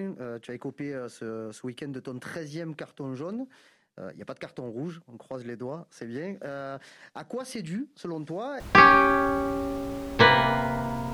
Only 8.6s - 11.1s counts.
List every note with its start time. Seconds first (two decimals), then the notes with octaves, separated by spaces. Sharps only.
8.75 C#4 G4
10.19 C3 A#3 B4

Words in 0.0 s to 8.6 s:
Euh, tu as écopé ce, ce week-end de ton 13e carton jaune. Il euh, n'y a pas de carton rouge, on croise les doigts, c'est bien. Euh, à quoi c'est dû, selon toi?